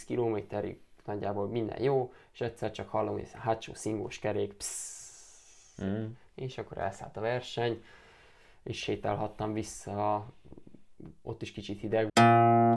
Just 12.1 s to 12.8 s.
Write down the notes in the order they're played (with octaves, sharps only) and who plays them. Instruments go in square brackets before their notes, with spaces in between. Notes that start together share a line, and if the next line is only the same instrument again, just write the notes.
[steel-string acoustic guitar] A#2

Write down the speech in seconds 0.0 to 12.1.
kilométerig, nagyjából minden jó, és egyszer csak hallom, hogy ez a hátsó szingós kerék, psz, mm. és akkor elszállt a verseny, és sétálhattam vissza, ott is kicsit hideg